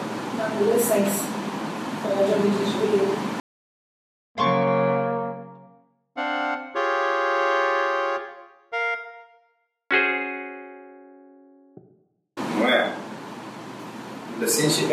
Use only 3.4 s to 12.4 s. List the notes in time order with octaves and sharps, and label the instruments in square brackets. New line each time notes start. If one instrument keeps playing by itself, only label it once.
[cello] C#3 F#3 [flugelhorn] A#3 [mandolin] F5 C6 C#6
[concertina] C4 D4 F5 F#5
F4 G4 G#4 C#5
A#4 F5
[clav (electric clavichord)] C#4 F#4 G#4 C5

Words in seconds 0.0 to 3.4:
Na adolescência. Quando eu já me desviei.